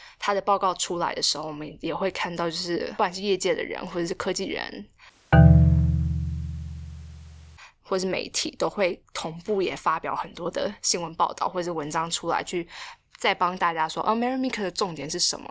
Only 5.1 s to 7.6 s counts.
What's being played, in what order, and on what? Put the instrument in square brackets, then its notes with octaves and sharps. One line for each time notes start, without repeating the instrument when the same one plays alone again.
[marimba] D#2 B2 D3 E3